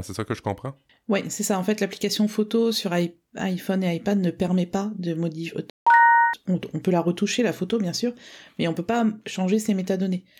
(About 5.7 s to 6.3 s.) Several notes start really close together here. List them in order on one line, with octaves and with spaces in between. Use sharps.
A#5 F#6 A#6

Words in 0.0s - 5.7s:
Hein, c'est ça que je comprends? Oui, c'est ça. En fait, l'application photo sur iPhone et iPad ne permet pas de modifier.